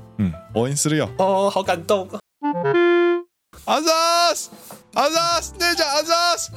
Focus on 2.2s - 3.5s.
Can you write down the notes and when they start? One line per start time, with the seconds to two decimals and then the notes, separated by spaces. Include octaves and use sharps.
2.43 D4
2.53 F3
2.63 C#3
2.74 F4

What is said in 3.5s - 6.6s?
あざーす、あざーす、姉ちゃんあざーす。